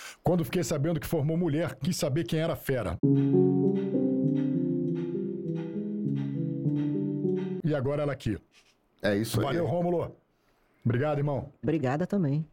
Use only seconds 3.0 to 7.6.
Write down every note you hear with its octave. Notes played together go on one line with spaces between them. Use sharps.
C#3
F#3
G3
C4
D3
F3
E3
G3
E3
G#3
C#3
E3
D3
G3
F#3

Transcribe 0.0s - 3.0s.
Quando fiquei sabendo que formou mulher, quis saber quem era a fera.